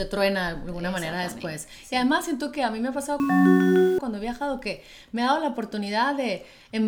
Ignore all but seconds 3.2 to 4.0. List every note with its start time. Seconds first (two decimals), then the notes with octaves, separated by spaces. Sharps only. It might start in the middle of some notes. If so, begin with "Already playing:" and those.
Already playing: C#4
3.29 F#3
3.45 F#4
3.60 F#4
3.76 F#4